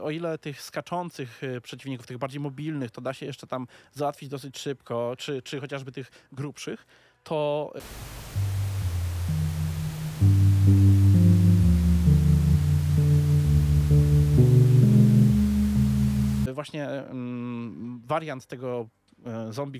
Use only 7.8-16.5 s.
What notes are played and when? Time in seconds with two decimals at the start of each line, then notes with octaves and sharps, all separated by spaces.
7.90 G#1
8.36 G2
8.82 F2
9.29 D#3
9.75 G1
10.22 G2
10.68 G2
11.14 F3
11.60 D#2
12.07 D3
12.52 F2
12.98 D3
13.45 D2
13.91 D3
14.38 B2
14.83 G#3
15.30 D2
15.76 C3